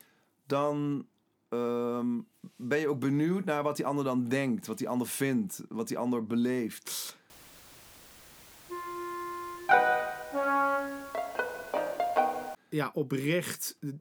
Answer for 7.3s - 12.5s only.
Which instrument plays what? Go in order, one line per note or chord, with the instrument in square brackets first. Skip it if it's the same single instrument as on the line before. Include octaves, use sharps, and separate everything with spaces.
[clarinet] F4
[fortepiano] B4 F#5 G5 [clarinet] D#5
[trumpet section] C#4
[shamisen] E5 F5
F3 B4
F3 D#4 D5
F5
D#3 B3 G5